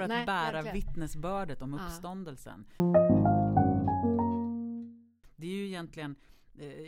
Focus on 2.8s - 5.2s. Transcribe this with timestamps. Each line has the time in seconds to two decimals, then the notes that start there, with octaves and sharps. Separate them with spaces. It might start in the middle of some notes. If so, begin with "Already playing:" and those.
Already playing: F3
2.94 D#5
3.09 G#1
3.25 F5
3.56 F#2 F#5
3.88 G#5
4.03 A#3
4.19 A#5